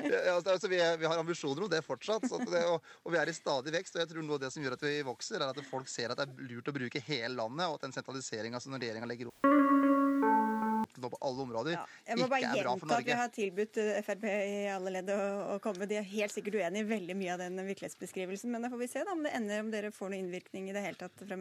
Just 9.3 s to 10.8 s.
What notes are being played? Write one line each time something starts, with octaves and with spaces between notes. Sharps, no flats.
C#4
D4
C#4
C#4
A3
A3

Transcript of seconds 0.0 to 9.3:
Ja, altså, vi, vi, har ambisjoner om det fortsatt. Det, og, og, vi er i stadig vekst. og jeg tror noe av det som gjør at vi vokser, er at folk ser at det er lurt å bruke hele landet, og at den sentraliseringa som regjeringa legger